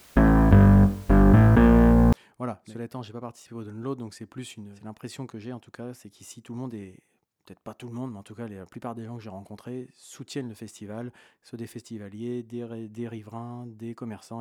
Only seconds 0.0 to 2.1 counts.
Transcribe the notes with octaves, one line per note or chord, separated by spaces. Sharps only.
A1 A2
G1 G2
G1 G2
A1 A2
A#1 A#2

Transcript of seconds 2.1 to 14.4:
Voilà, cela étant, je n'ai pas participé au download, donc c'est plus une l'impression que j'ai en tout cas, c'est qu'ici tout le monde est, peut-être pas tout le monde, mais en tout cas la plupart des gens que j'ai rencontrés soutiennent le festival, que ce soit des festivaliers, des, ri- des riverains, des commerçants,